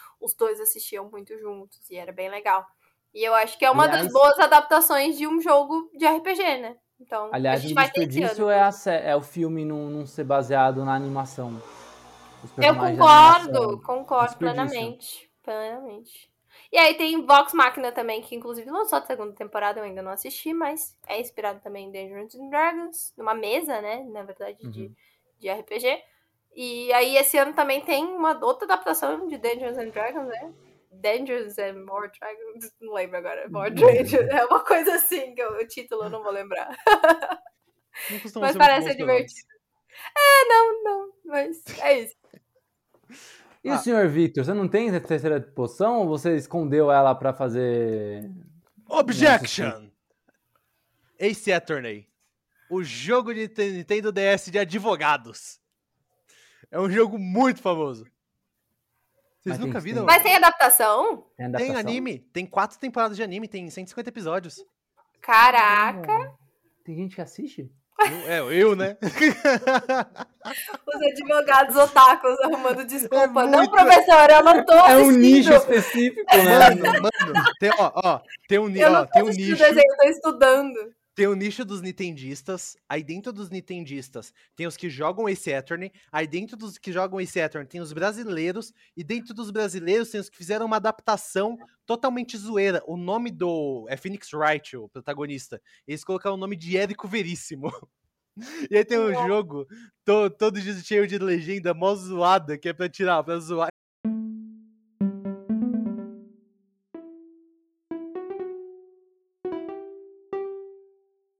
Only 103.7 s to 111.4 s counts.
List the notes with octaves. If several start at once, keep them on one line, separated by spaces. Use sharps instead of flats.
A3
G3
G3
A3
B3
A3
G3
G3
E4
E4
F#4
G4
F#4
F#4
E4
G4
G4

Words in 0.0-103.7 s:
os dois assistiam muito juntos e era bem legal. E eu acho que é uma Aliás, das boas adaptações de um jogo de RPG, né? Então, Aliás, a gente vai ter desperdício é, a, é o filme não, não ser baseado na animação. Eu concordo, concordo plenamente. Plenamente. E aí tem Vox Machina também, que inclusive lançou a segunda temporada, eu ainda não assisti, mas é inspirado também em Dungeons and Dragons, numa mesa, né, na verdade, uhum. de, de RPG. E aí esse ano também tem uma outra adaptação de Dungeons and Dragons, né? Dungeons and More Dragons, não lembro agora, More Dragons, é uma coisa assim, que o título eu não vou lembrar. Não mas parece divertido. É, não, não, mas é isso. E ah. o senhor Victor, você não tem terceira poção ou você escondeu ela para fazer. Objection! Ace Attorney. O jogo de Nintendo DS de advogados. É um jogo muito famoso. Vocês Mas nunca viram? Mas tem adaptação? tem adaptação? Tem anime. Tem quatro temporadas de anime, tem 150 episódios. Caraca! Tem gente que assiste? É, eu, né? Os advogados otakus arrumando desculpa. É não, professor, eu não tô assistindo. É um nicho específico, né? Mano, mano, tem, ó, ó, tem um, eu ó, tem um nicho. Desenho, eu tô estudando. Tem o nicho dos nintendistas, aí dentro dos nintendistas tem os que jogam Ace Attorney, aí dentro dos que jogam Ace Attorney tem os brasileiros, e dentro dos brasileiros tem os que fizeram uma adaptação totalmente zoeira. O nome do... é Phoenix Wright, o protagonista. Eles colocaram o nome de Érico Veríssimo. E aí tem um jogo todo, todo cheio de legenda, mó zoada, que é pra tirar, pra zoar.